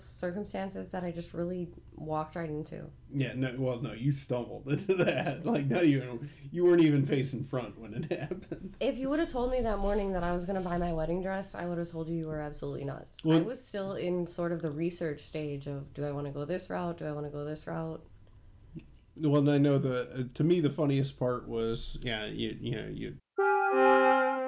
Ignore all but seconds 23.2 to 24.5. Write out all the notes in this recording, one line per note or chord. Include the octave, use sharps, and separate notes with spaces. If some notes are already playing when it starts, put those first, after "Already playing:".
G4 G#5 F6
C4